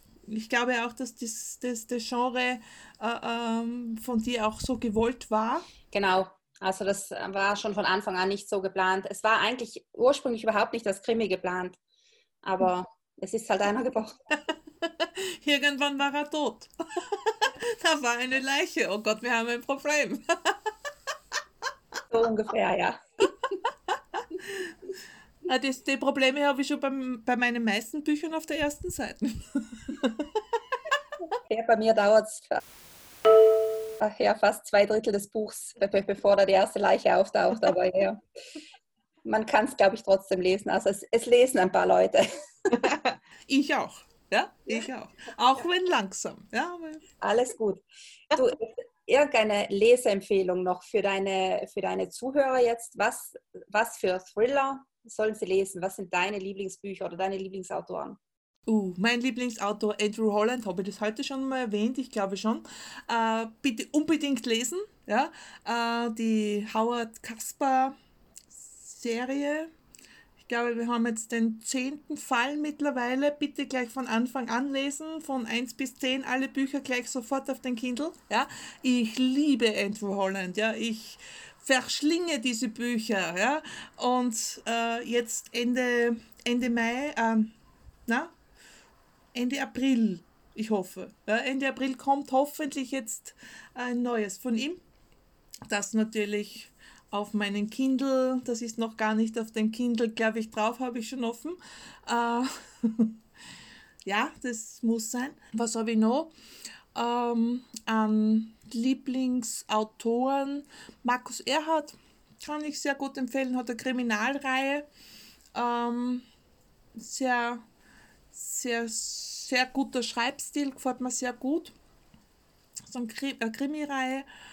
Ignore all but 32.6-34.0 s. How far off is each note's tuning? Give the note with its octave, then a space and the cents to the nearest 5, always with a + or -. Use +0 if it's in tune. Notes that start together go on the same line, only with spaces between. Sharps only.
A4 +0 E5 +0